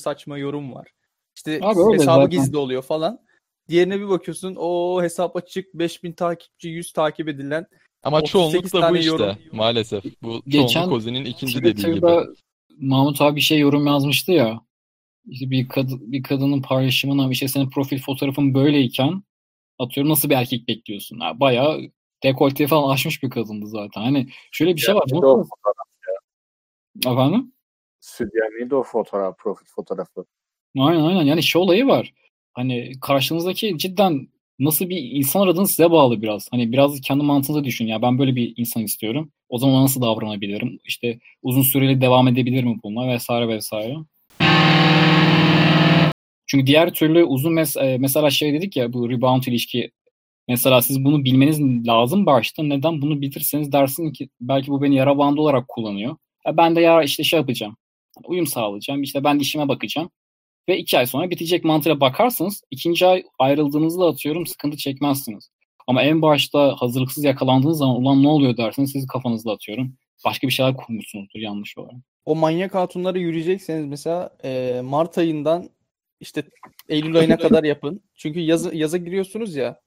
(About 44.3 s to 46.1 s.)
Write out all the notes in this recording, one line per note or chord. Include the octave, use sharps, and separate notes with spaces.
D#3 F3